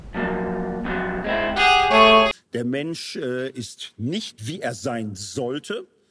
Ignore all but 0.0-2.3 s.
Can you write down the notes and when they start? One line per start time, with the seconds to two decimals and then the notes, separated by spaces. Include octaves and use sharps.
0.15 F3 F#3 A#3
0.85 F2 B2 F#3
1.24 G#3 C4 E4
1.56 G4 G#4 F#5
1.91 A3 G#4 C#5